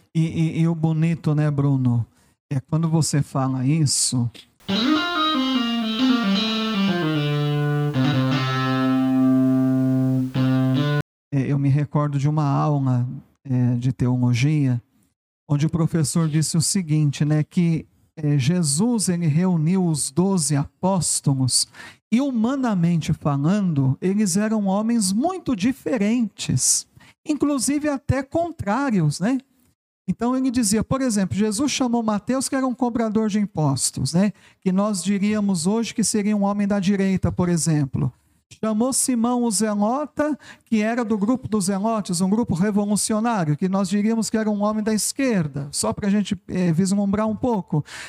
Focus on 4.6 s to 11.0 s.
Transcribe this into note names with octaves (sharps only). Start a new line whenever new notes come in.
G3
A3
D#4
F4
D#4
C4
A#3
A3
C4
A#3
G3
A3
G3
F3
D#3
D3
C3
D3
C3
D3
C3
C3
D3